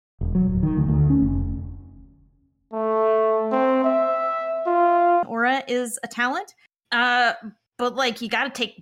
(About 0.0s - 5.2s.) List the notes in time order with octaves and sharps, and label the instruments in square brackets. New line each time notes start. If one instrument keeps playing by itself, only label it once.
[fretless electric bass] E1
F#3
D1
D#3
D2
D2
C#4
F1
[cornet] A3
C4
E5
F4